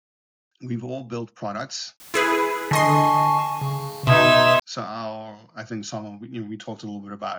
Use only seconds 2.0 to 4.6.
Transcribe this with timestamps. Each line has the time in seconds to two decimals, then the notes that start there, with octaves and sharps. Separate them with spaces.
2.14 E4 G#4 B4
2.71 D3 D#5 G#5 A5 C6 C#6
3.61 C#3
4.07 B2 D#4 E5 C6 D#6 G#6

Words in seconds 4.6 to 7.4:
So our I think some you know we talked a little bit about.